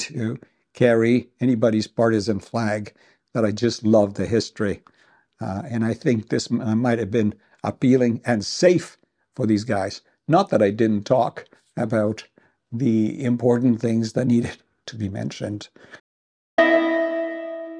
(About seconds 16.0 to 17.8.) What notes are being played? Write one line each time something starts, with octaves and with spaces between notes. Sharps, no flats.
E4 D#5 E5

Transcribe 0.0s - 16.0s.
to carry anybody's partisan flag, that I just loved the history. Uh, and I think this might have been appealing and safe for these guys. Not that I didn't talk about the important things that needed to be mentioned,